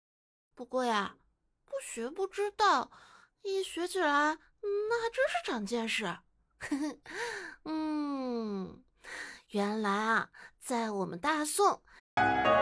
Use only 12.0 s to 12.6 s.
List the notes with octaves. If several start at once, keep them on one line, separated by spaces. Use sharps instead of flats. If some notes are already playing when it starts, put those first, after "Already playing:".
C2 F#5 G#5
A#2 C#5 D#5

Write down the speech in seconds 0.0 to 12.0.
不过呀，不学不知道，一学起来，那还真是长见识。嗯。原来啊，在我们大宋，